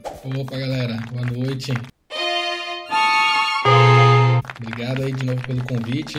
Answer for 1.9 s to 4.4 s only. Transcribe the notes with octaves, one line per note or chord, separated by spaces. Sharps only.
F4 D#5
A5 C#6 D#6 F6
B2 C4 F4 G#4 A4 A#5 C7